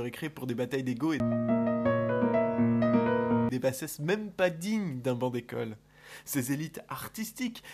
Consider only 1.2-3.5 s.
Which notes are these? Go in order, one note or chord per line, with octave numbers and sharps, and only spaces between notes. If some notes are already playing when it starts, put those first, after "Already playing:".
Already playing: A#2 D#5
D#5
A#3 E5
D#5
A#2 C#5
B4
A#3
E5
A#2
D#5
A#3
B4
A#2 A#4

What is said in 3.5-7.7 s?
des bassesses même pas dignes d'un banc d'école. Ces élites artistiques